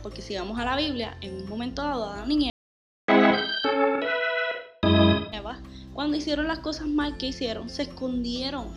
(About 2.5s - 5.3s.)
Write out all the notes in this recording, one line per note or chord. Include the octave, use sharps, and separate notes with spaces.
G#3 C4 E4 G#4 E5 F#5
G6
C#4 A4
B4 E5
F#2 G#3 E4 D#6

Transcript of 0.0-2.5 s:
Porque si vamos a la Biblia, en un momento dado Adán y